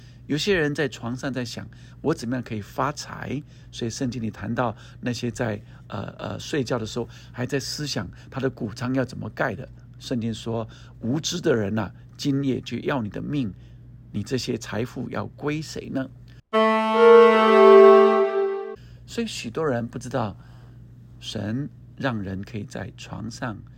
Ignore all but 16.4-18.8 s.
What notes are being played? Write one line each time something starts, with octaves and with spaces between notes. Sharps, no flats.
A3
A#4
G4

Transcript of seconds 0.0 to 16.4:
有些人在床上在想，我怎么样可以发财？所以圣经里谈到那些在呃呃睡觉的时候还在思想他的谷仓要怎么盖的。圣经说：“无知的人呐，今夜就要你的命，你这些财富要归谁呢？”